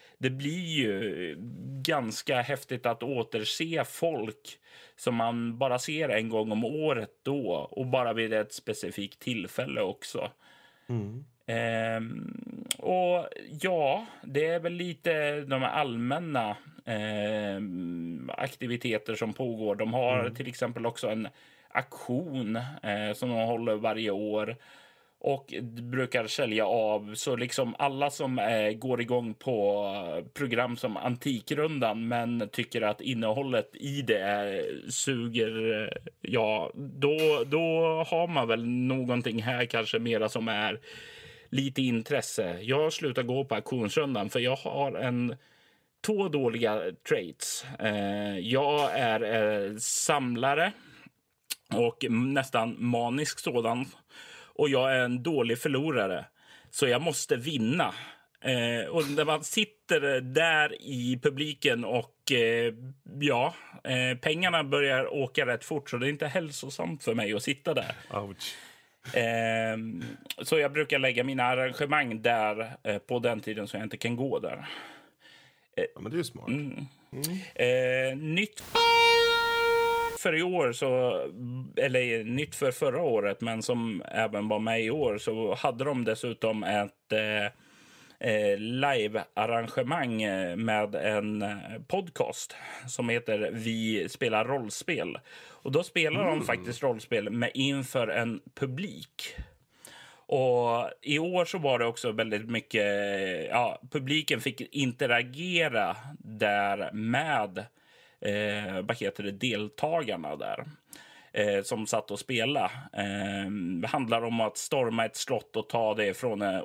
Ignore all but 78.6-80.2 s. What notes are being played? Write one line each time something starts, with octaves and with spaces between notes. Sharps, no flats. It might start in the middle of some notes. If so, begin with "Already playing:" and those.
A#4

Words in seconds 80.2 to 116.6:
för i år, så, eller nytt för förra året, men som även var med i år, så hade de dessutom ett eh, eh, live-arrangemang eh, med en eh, podcast som heter Vi spelar rollspel. Och då spelar mm. de faktiskt rollspel med inför en publik. Och i år så var det också väldigt mycket, ja, publiken fick interagera där med, eh, vad heter det, deltagarna där. Eh, som satt och spelade. Eh, det handlar om att storma ett slott och ta det från eh,